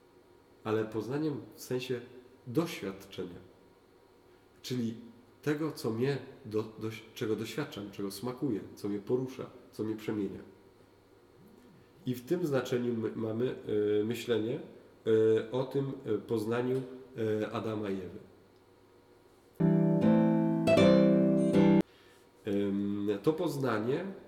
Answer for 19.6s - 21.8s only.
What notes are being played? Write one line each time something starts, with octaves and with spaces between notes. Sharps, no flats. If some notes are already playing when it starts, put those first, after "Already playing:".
Already playing: E3 G3 D4 D5
E3 A3 C4
E5
E3 G3 C4 D5
E3 G3 D4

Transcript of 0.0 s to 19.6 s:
ale poznaniem w sensie doświadczenia. Czyli tego, co mnie, do, do, czego doświadczam, czego smakuje, co mnie porusza, co mnie przemienia. I w tym znaczeniu my, mamy y, myślenie y, o tym e, poznaniu y, Adama i Ewy.